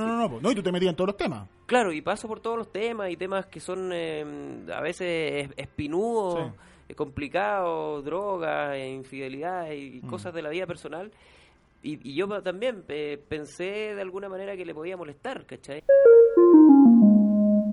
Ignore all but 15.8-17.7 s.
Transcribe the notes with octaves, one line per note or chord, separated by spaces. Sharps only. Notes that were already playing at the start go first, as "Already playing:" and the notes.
C#5
A#4
F4
D#4
C#4
A#3
G#3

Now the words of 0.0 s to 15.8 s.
decir. no, no, no, no, y tú te metías en todos los temas. Claro, y paso por todos los temas y temas que son eh, a veces es- espinudos, Sí. eh, complicados, drogas, eh, infidelidad y Mm. cosas de la vida personal. Y, y yo también eh, pensé de alguna manera que le podía molestar, ¿cachai?